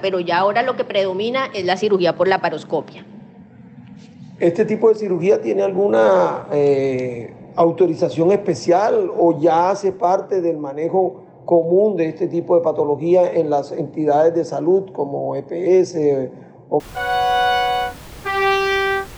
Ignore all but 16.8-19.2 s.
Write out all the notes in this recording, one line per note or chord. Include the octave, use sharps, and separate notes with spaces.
B4 C#5 F#5
G4